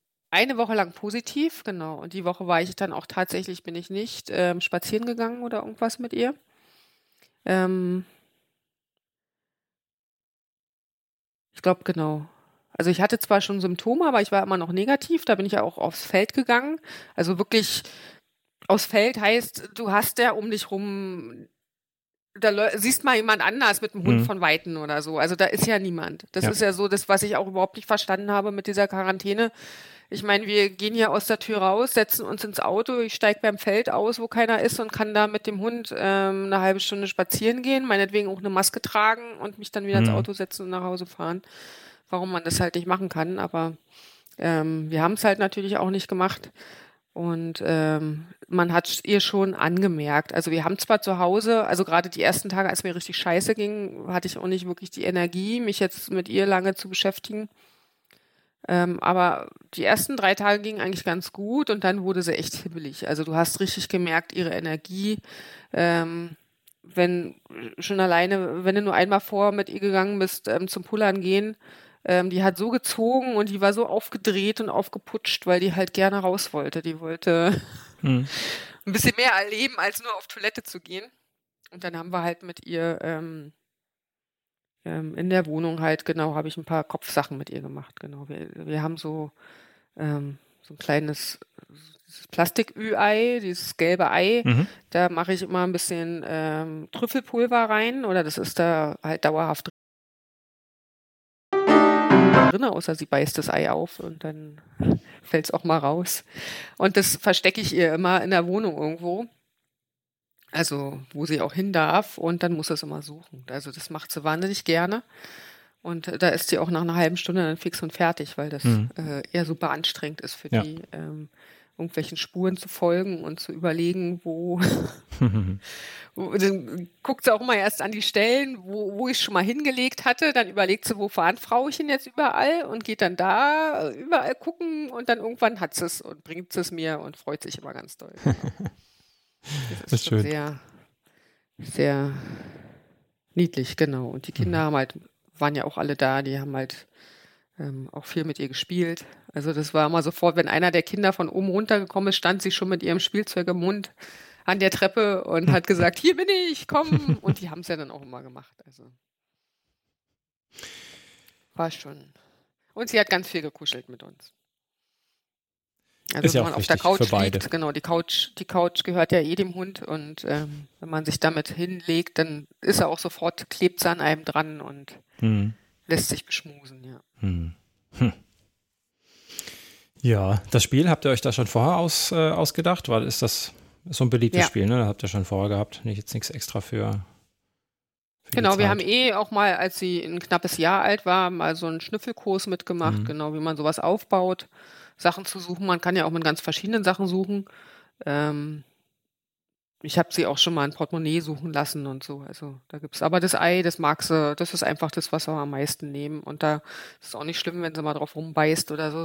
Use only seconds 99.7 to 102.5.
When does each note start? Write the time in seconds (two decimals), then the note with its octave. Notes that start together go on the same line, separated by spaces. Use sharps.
101.53 G4
101.67 A3 D4 D#4 G4
102.10 C3 F#3 G3
102.33 D#2 C3 C5 E6